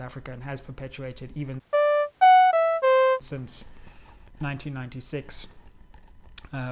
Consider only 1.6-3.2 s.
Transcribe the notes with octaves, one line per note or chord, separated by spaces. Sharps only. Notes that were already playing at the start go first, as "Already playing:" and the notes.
D5
F#5
E5
C5